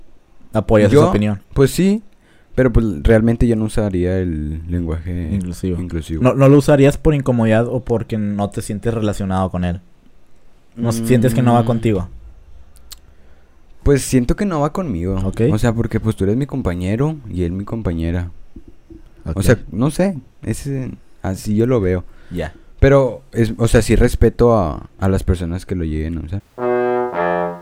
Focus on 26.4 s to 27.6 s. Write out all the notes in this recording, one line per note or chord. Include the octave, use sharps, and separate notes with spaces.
B2
F2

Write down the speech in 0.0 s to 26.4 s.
Apoyas Yo- esa opinión. pues sí, pero pues realmente yo no usaría el lenguaje Inclusivo. inclusivo. No, no lo usarías por incomodidad o porque no te sientes relacionado con él. No sientes que no va Mm, contigo. Pues siento que no va conmigo. Ok. O sea, porque pues tú eres mi compañero y él mi compañera. Ok. O sea, no sé, ese, así yo lo veo. ya. Pero, es, o sea, sí respeto a, a las personas que lo lleguen a usar.